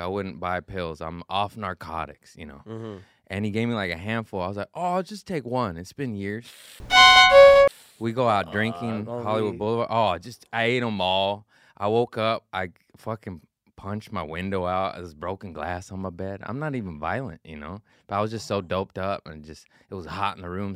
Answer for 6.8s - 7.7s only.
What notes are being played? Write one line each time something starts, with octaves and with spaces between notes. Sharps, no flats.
F#5 C6
C#5